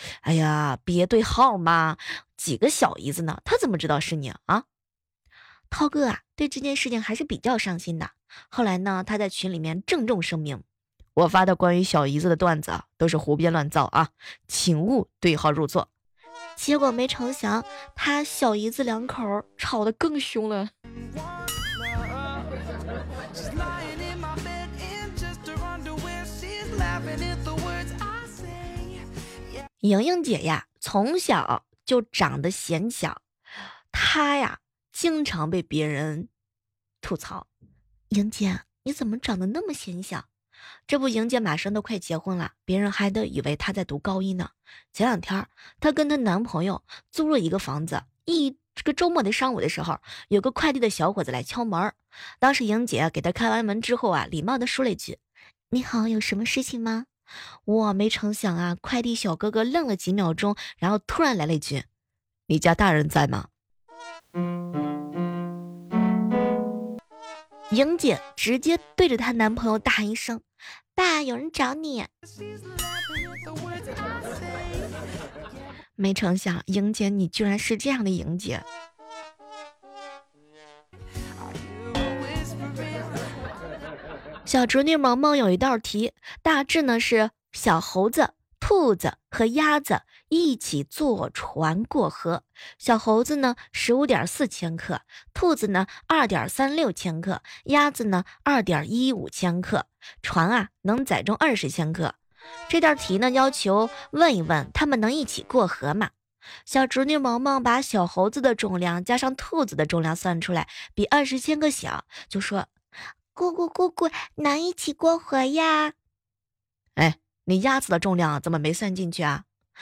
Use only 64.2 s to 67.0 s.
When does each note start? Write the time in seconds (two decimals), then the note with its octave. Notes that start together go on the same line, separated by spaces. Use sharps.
64.35 F3
64.73 D3
65.13 F3
65.91 F#3 A3
66.31 G#3 B3